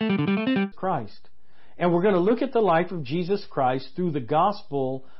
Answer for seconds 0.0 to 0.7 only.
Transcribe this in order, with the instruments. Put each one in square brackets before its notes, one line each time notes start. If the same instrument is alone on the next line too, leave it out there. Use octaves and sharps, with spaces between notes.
[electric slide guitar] A3
G3
D3
G3
A3
C4
G3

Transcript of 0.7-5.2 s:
Christ. And we're going to look at the life of Jesus Christ through the Gospel